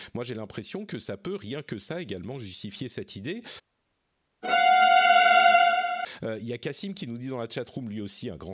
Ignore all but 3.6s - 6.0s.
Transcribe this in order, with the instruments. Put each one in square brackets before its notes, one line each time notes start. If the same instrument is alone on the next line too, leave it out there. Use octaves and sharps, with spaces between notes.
[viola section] F5 F#5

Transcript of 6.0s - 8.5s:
Euh, il y a Cassim qui nous dit dans la chatroom, lui aussi un grand